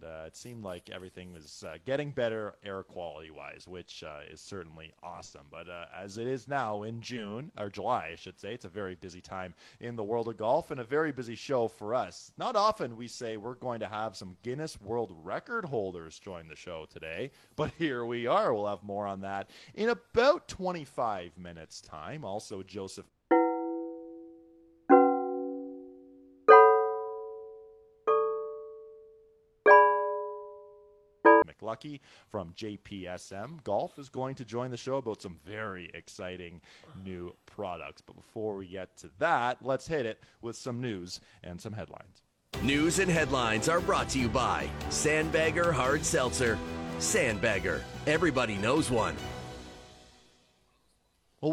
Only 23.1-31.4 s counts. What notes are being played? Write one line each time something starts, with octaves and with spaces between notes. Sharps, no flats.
E4 B4 F#5
C#4 F#4 B4 F#5
A4 C#5 F#5 B5
A4 D5 A5 C#6
G#4 D5 G#5 B5
E4 A4 D5 G#5 B5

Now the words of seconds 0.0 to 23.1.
uh, it seemed like everything was uh, getting better air quality wise, which uh, is certainly awesome. But uh, as it is now in June or July, I should say, it's a very busy time in the world of golf and a very busy show for us. Not often we say we're going to have some Guinness World Record holders join the show today, but here we are. We'll have more on that in about 25 minutes' time. Also, Joseph